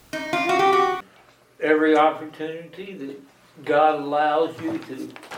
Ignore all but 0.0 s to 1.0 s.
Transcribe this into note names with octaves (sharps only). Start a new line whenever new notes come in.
D#4
F4
F#4
G4
F#4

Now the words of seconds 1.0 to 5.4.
Every opportunity that God allows you to